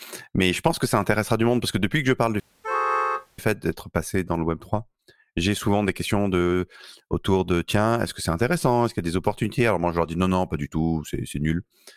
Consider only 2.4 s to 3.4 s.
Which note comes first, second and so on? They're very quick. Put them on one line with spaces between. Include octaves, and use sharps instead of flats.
A4 C5 F#4 G#4